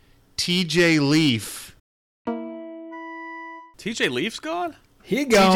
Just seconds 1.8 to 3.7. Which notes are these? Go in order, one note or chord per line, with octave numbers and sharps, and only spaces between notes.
A#3 E4
B5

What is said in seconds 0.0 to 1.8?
TJ Leaf.